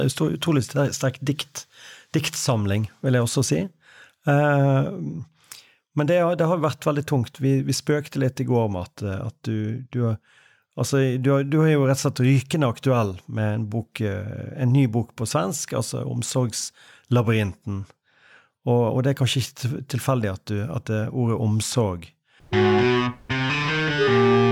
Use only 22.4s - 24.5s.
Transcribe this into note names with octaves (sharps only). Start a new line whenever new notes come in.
G#2 F#4
B2
C3
D3
D#3
D3
G#4
A#2 G4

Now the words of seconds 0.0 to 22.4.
En utrolig sterk, sterk dikt, diktsamling, vil jeg også si. Eh, men det, har- det har vært veldig tungt. Vi, vi spøkte litt i går med at, at du, du, har- Alltså, du, har- du har ju rett og rykende aktuell med en, bok, eh, en ny bok på svensk, alltså 'Omsorgslabyrinten'. Och, och det är kanske inte tillfälligt att du, att det ordet omsorg